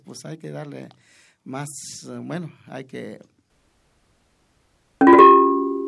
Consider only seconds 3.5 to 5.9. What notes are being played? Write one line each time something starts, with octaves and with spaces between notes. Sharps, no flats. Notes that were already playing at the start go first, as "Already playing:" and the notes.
C#4
F4
F#4
G4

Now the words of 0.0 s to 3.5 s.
pues hay que darle más, bueno, hay que